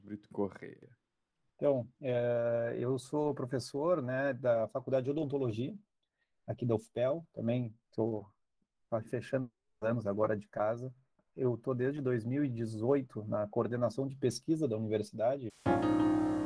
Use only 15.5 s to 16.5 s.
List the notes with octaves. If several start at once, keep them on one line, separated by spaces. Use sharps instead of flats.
A#1 G#2 F3 C#4 F4
D#4
D#4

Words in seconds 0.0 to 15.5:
Brito Correia? Então, é, eu sou professor né, da Faculdade de Odontologia, aqui da UFPEL, também estou fechando anos agora de casa. Eu estou desde 2018 na coordenação de pesquisa da universidade,